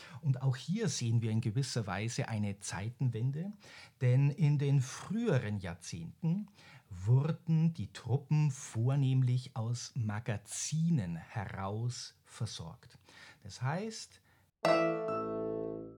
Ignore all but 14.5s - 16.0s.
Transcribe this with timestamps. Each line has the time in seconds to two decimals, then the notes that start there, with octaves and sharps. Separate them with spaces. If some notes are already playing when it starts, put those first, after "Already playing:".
14.65 E3 A3 D5 E5 F5
15.08 A1 E6